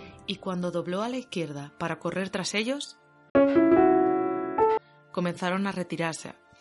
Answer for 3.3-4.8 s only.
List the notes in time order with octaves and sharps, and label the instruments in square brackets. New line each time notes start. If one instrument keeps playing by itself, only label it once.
[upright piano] C#4
E4
E4
F#4
A4